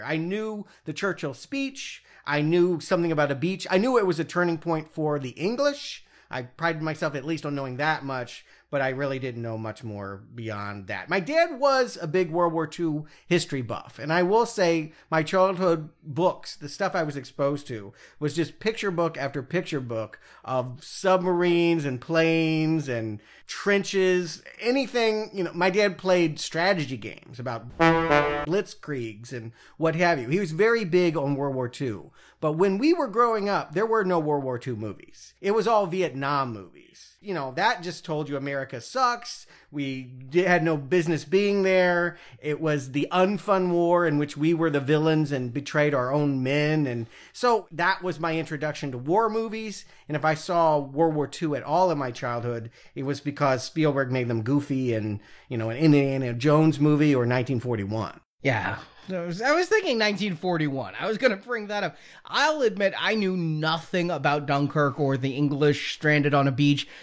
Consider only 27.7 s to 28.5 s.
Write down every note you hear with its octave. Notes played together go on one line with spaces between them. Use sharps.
E3
D3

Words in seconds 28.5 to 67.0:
blitzkriegs and what have you. He was very big on World War II. But when we were growing up, there were no World War II movies. It was all Vietnam movies. You know, that just told you America sucks. We had no business being there. It was the unfun war in which we were the villains and betrayed our own men. And so that was my introduction to war movies. And if I saw World War II at all in my childhood, it was because Spielberg made them goofy and, you know, an Indiana Jones movie or 1941. Yeah. I was, I was thinking 1941. I was going to bring that up. I'll admit I knew nothing about Dunkirk or the English stranded on a beach.